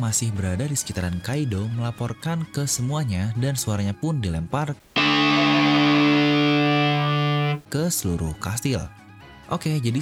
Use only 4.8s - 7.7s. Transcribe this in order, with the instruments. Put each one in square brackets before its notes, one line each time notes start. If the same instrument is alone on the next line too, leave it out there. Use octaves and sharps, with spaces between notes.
[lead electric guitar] D3 E5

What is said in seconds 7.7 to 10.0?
ke seluruh kastil. Oke, jadi